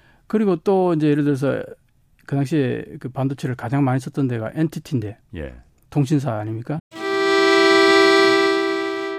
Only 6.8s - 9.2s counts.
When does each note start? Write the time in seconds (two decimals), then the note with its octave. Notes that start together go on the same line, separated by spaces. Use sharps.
6.97 E4 G4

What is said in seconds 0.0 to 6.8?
그리고 또 이제 예를 들어서 그 당시에 그 반도체를 가장 많이 썼던 데가 엔티티인데 예. 통신사 아닙니까?